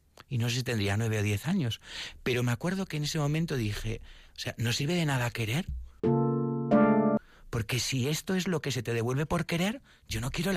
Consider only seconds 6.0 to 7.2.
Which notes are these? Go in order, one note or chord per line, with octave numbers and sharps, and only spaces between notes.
C#3 A#3 F4 A4
G#3 A3 D4 A4 D5 F5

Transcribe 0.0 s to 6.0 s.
Y no sé si tendría nueve o diez años. Pero me acuerdo que en ese momento dije, o sea, no sirve de nada querer.